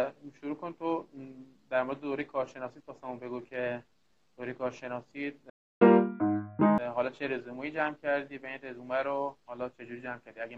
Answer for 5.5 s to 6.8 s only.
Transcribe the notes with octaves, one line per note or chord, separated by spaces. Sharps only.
G3 A#3 F4 A#4
G#2
D#3 G#3 D#4